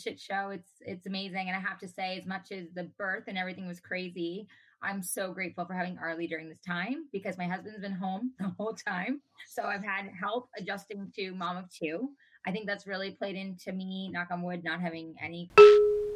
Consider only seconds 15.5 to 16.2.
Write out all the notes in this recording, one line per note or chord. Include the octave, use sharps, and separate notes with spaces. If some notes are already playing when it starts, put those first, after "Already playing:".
G#4